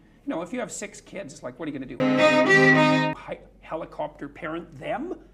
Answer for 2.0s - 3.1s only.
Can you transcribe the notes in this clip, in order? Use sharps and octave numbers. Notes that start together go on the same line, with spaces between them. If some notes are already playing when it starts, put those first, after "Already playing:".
Already playing: D3 G#3 C4
D#4
D#3 G#3 C4 G4
D#4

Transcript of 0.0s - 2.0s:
You know, if you have six kids, it's like, what are you going to do?